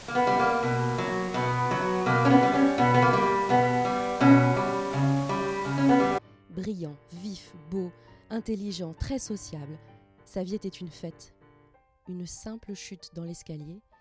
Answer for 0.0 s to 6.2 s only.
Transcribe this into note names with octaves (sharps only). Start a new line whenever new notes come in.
A#3
B3
G3
A#3
B2
F#3
B2 B3
F#3
B2 A#3
C#4
B3
G3
C#4
B2 B3
B3
A#3
G3
B2 B3
G3
B2 C#4
G3
C#3
G3
C#3
C#4
B3
G3